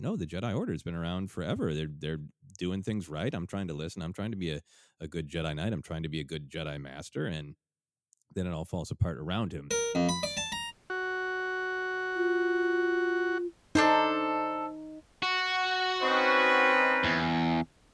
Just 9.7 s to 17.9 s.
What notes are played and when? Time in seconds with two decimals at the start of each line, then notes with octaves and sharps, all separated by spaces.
9.71 A#4
9.95 F2
10.09 B5
10.23 D5
10.37 A5
10.52 A#5
10.90 F#4
12.16 F4
13.75 D4 D#4 A4 C5
15.23 F#4
16.02 C4 C#4 D#4 B4
17.04 E2